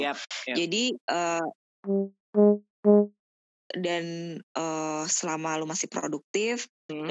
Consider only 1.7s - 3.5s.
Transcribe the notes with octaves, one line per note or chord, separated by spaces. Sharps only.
G3
G#3
G#3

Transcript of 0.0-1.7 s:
Yep, yep. Jadi uh,